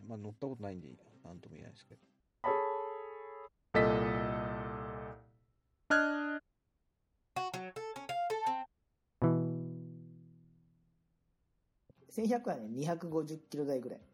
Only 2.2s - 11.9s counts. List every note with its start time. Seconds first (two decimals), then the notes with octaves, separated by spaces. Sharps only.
2.44 G#4 A4 C#5 A5 B5
3.74 C2 A#2 A4 D#5 B6
5.90 D4 D#5 F6 F#6 G#6
7.36 F#4
7.54 F#3
7.76 A4
7.96 C#4
8.09 F5
8.30 A4
8.47 C4
9.22 B2 E3